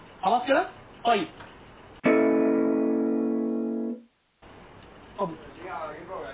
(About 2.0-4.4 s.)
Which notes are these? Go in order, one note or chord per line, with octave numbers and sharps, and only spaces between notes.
A#3 C#4 E4 A4 B4 D#5